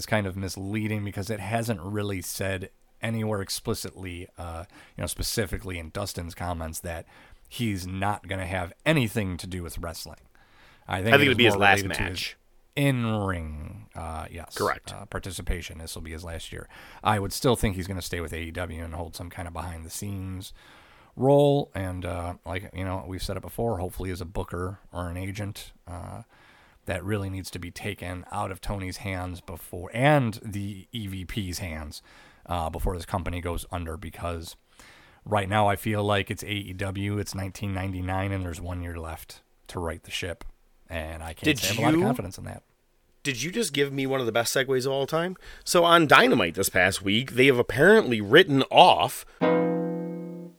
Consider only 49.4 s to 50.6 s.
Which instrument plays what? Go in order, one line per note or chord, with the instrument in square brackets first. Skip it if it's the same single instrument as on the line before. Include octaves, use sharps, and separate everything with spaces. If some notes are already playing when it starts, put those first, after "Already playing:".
[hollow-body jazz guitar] F3 C4 D#4 B4 F5